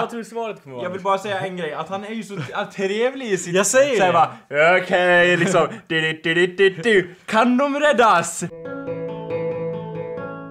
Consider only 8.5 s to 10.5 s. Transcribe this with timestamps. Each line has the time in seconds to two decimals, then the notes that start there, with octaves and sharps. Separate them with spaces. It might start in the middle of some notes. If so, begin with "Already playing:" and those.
Already playing: E3
8.65 C#4
8.87 E3
9.08 A3
9.30 E3
9.51 E3
9.73 A3
9.95 E3
10.17 C#4